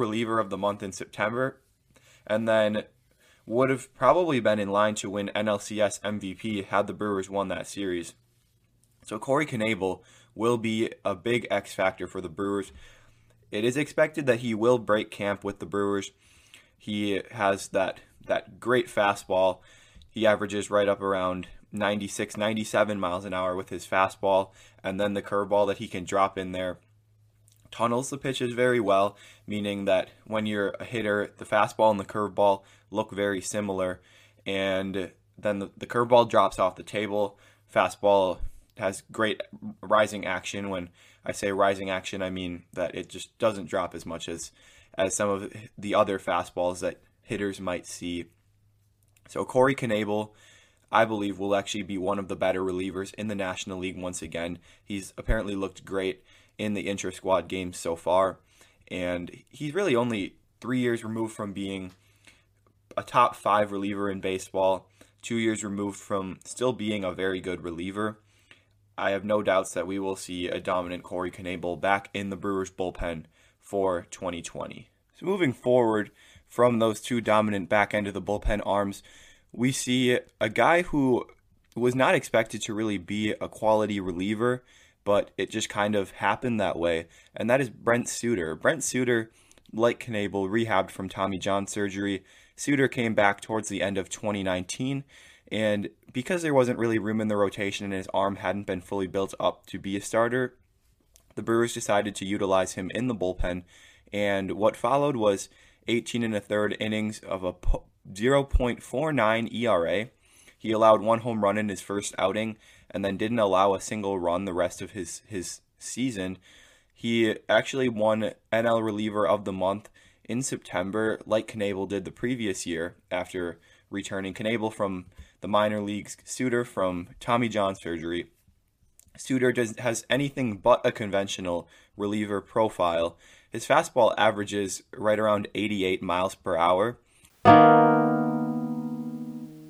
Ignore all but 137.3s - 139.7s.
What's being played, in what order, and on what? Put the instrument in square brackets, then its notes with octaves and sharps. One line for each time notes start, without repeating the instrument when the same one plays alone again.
[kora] D#3 A#3 B3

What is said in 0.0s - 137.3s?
reliever of the month in September and then would have probably been in line to win NLCS MVP had the Brewers won that series. So Corey Knebel will be a big X factor for the Brewers. It is expected that he will break camp with the Brewers. He has that that great fastball. He averages right up around 96, 97 miles an hour with his fastball, and then the curveball that he can drop in there tunnels the pitches very well, meaning that when you're a hitter, the fastball and the curveball look very similar, and then the, the curveball drops off the table. Fastball has great rising action. When I say rising action, I mean that it just doesn't drop as much as as some of the other fastballs that hitters might see. So Corey Knebel, I believe, will actually be one of the better relievers in the National League once again. He's apparently looked great in the intra squad games so far. And he's really only three years removed from being a top five reliever in baseball, two years removed from still being a very good reliever. I have no doubts that we will see a dominant Corey Knebel back in the Brewers bullpen for 2020. So moving forward from those two dominant back end of the bullpen arms, we see a guy who was not expected to really be a quality reliever but it just kind of happened that way, and that is Brent Suter. Brent Suter, like Knebel, rehabbed from Tommy John surgery. Suter came back towards the end of 2019, and because there wasn't really room in the rotation and his arm hadn't been fully built up to be a starter, the Brewers decided to utilize him in the bullpen, and what followed was 18 and a third innings of a 0.49 ERA. He allowed one home run in his first outing and then didn't allow a single run the rest of his his season. He actually won NL reliever of the month in September, like Knebel did the previous year after returning Knebel from the minor leagues, Suter from Tommy John surgery. Suter does, has anything but a conventional reliever profile. His fastball averages right around 88 miles per hour.